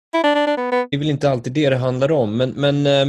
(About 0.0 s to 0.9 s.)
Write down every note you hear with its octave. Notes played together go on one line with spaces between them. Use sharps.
E4
D4
D4
D4
B3
B3